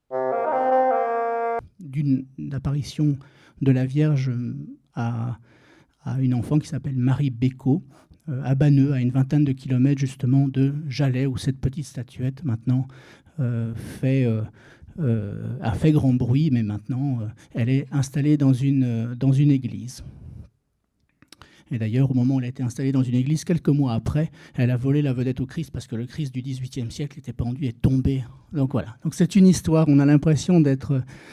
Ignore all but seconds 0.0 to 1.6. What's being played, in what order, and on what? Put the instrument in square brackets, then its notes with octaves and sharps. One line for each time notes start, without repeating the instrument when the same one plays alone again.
[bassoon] C3
A#3
D#4
C4
C4
A#3